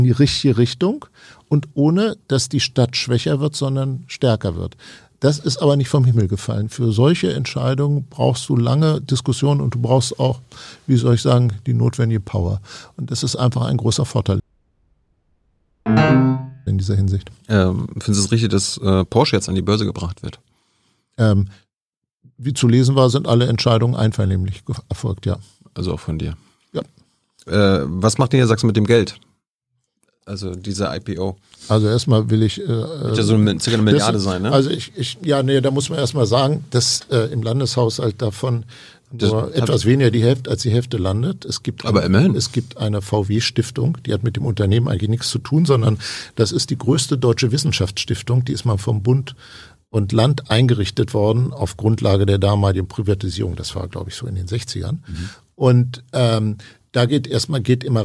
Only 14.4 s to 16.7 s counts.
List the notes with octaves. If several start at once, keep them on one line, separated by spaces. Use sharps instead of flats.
A2
D#3
C3